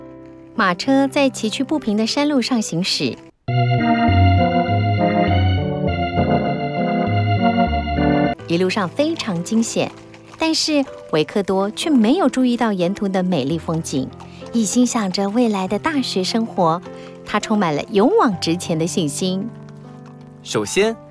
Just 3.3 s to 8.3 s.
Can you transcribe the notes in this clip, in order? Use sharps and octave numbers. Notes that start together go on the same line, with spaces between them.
B2 F5
A#3 D#4 F5
F#2 F5
F3 B3
G#2
F3 G#3 D#4
F#2 F#5
D3 F#3
F2 F5
D3 F3 G#3 B3
D3
F3 G#3 B3
G#2 F5
F#3 A#3
D2
D3 F#3 B3 D4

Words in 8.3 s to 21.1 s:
一路上非常惊险，但是维克多却没有注意到沿途的美丽风景。一心想着未来的大学生活，他充满了勇往直前的信心。首先，